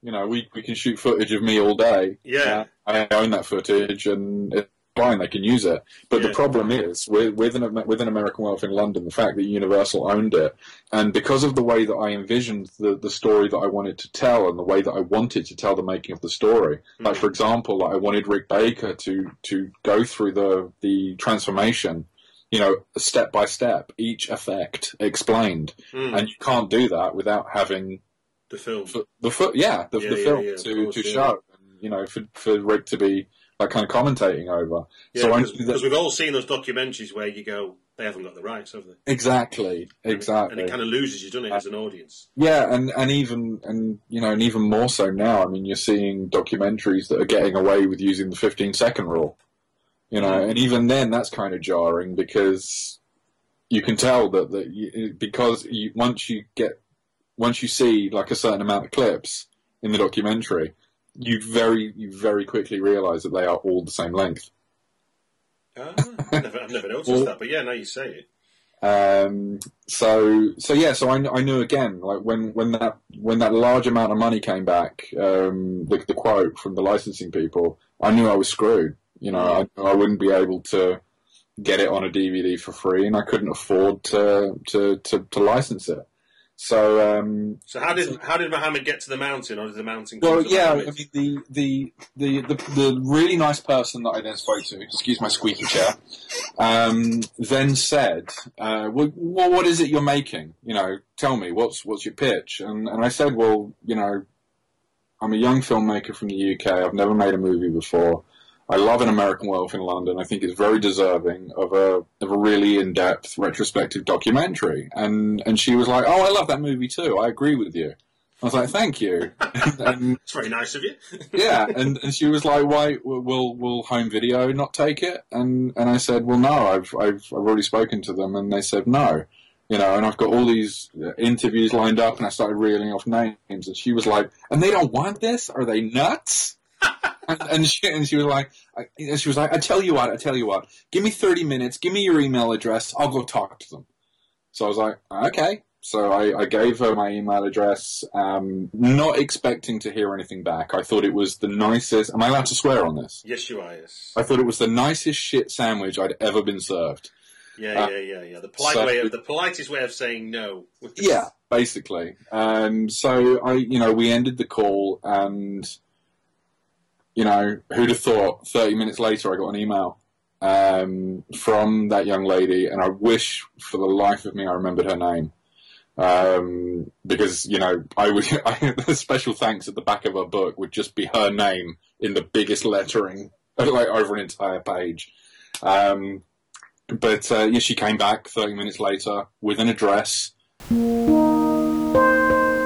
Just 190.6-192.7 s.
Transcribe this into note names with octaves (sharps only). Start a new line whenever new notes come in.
A#3
D#4
C5
C5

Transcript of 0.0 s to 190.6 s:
You know, we we can shoot footage of me all day. Yeah. Uh, I own that footage, and it's fine. They can use it. But Yeah. the problem is with with an with an American Werewolf in London, the fact that Universal owned it, and because of the way that I envisioned the the story that I wanted to tell, and the way that I wanted to tell the making of the story. Like for example, like I wanted Rick Baker to to go through the the transformation. You know, step by step, each effect explained, Mm. and you can't do that without having the film, f- the foot, yeah, the, Yeah, the yeah, film yeah, to, course, to show, and, you know, for for Rick to be like kind of commentating over. yeah, so because we've all seen those documentaries where you go, they haven't got the rights, have they? exactly, exactly, and it kind of loses you, doesn't it, as an audience? yeah, and and even and you know, and even more so now. I mean, you're seeing documentaries that are getting away with using the 15 second rule. You know, Mm. and even then, that's kind of jarring because you can tell that that you, because you, once you get once you see like a certain amount of clips in the documentary, you very you very quickly realise that they are all the same length. Ah, I've, never, I've never noticed Well- that, but yeah, now you say it. Um, so so yeah, so I, I knew again like when, when that when that large amount of money came back, um, the, the quote from the licensing people, I knew I was screwed. You know, I, I wouldn't be able to get it on a DVD for free, and I couldn't afford to to, to, to license it. So um, So how did how did Mohammed get to the mountain, or did the mountain? Come well, to yeah, I Mohammed? mean the, the the the the really nice person that I then spoke to, excuse my squeaky chair, um, then said, uh, well, "What is it you're making? You know, tell me what's what's your pitch?" And and I said, "Well, you know, I'm a young filmmaker from the UK. I've never made a movie before. I love an American Werewolf in London. I think it's very deserving of a of a really in depth retrospective documentary." And and she was like, "Oh, I love that movie too. I agree with you." I was like, "Thank you." and, it's very nice of you. yeah, and, and she was like, "Why will will home video not take it?" And and I said, "Well, no, I've I've I've already spoken to them, and they said no." You know, and I've got all these uh, interviews lined up, and I started reeling off names, and she was like, "And they don't want this? Are they nuts?" and, and she and she was like, I, she was like, "I tell you what, I tell you what, give me thirty minutes, give me your email address, I'll go talk to them." So I was like, "Okay." So I, I gave her my email address, um, not expecting to hear anything back. I thought it was the nicest. Am I allowed to swear on this? Yes, you are. Yes. I thought it was the nicest shit sandwich I'd ever been served. Yeah, Uh, yeah, yeah, yeah. The polite so- way of the politest way of saying no. Yeah, basically. Um, so I, you know, we ended the call, and you know, who'd have thought? Thirty minutes later, I got an email um, from that young lady, and I wish for the life of me I remembered her name. Um, because you know, I would I, the special thanks at the back of her book would just be her name in the biggest lettering, like over an entire page. Um, but uh, yeah, she came back 30 minutes later with an address,